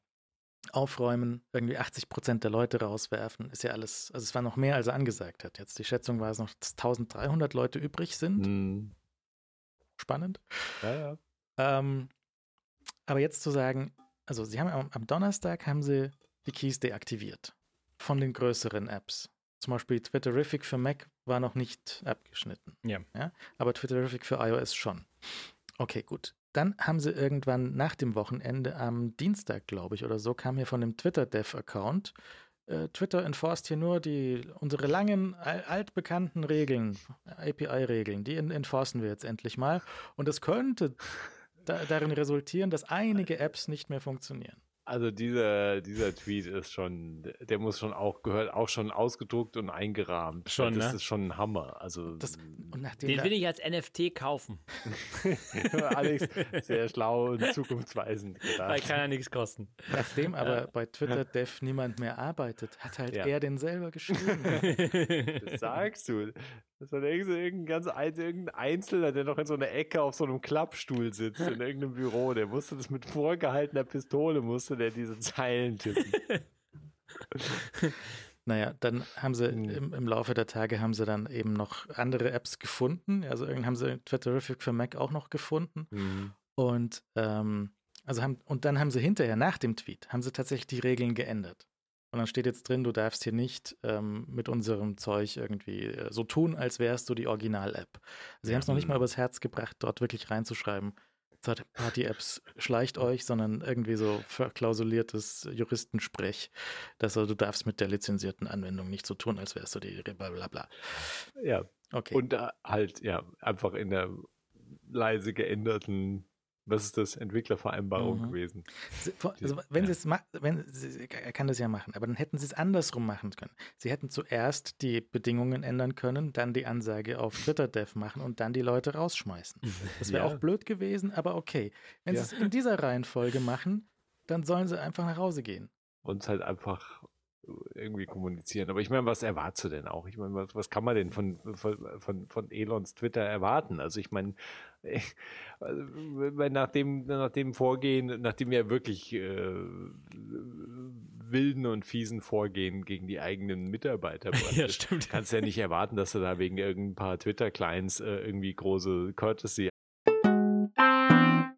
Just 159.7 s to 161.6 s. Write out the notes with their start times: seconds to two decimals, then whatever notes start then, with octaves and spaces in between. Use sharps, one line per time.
160.07 A4
160.24 G#3 F#4
160.79 C4 A5 C6
161.10 E3 B3 D4